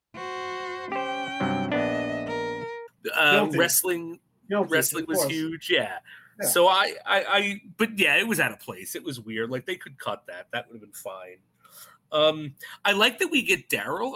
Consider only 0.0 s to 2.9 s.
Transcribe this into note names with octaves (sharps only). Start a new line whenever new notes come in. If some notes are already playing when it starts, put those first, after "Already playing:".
F#4 C5
C#4 G4 C5 G5
G2 C3 F#3
A#1 B3 D4 D#5 E5
A#4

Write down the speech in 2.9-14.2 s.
uh, wrestling Guilty, wrestling was huge. Yeah. Yeah. So I, I, I, but yeah, it was out of place. It was weird. Like they could cut that. That would have been fine. Um, I like that we get Daryl.